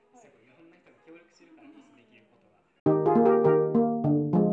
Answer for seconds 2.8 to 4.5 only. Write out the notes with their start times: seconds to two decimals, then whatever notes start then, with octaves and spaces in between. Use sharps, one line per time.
2.86 D#3 D#4 G4
3.06 F4 G#4
3.15 A#3
3.25 G4 A#4
3.44 D#3 G4 A#4
3.75 A#3
4.04 D3
4.33 F3 G#3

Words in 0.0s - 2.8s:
すごいいろんな人が協力してるからこそできることが